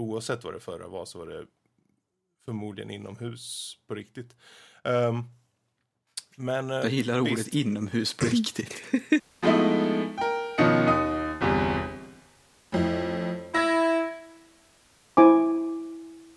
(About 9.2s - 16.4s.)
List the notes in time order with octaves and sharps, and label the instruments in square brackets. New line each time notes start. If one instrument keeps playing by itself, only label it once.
[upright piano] F3 G#3 A3 B3 D#4 E4
A#4 G5
B2 D#3 F3 C#4 D#5 C#7
D#2 D#4 D#6
G1 E2 C3 G3
[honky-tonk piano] A1 F2 E4
[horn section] E4 [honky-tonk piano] G#6 A#6
[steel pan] E4 C5 G#5 D6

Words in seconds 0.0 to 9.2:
Oavsett vad det förra var så var det förmodligen inomhus på riktigt. Um, men, eh, jag gillar visst. ordet inomhus på riktigt.